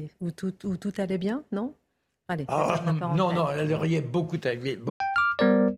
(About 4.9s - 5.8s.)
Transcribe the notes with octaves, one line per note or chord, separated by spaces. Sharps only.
G5
D6 F6
G3 B3 A#4 C5 D5